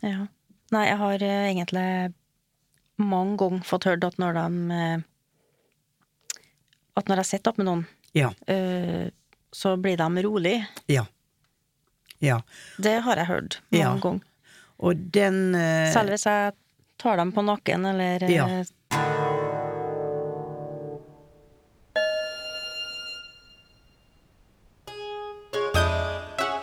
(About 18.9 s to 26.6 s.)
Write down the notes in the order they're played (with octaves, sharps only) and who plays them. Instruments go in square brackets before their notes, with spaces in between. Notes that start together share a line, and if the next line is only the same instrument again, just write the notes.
[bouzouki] A2 D3 D#3 F#4
[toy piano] D#5 [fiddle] F6
[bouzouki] G#4
G#3 F4 C#5
[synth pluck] F2 D#6 G6 [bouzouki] G#3 D4 E4
[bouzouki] C#4 F#4 G#4 [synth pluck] E5 F#5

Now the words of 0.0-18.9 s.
Ja. Nei, jeg har eh, egentlig mange ganger fått hørt at når de eh, At når jeg sitter opp med noen, Ja. eh, så blir de rolig. Ja. Ja. Det har jeg hørt mange Ja. ganger. Og den Selv hvis jeg tar dem på nakken, eller Ja.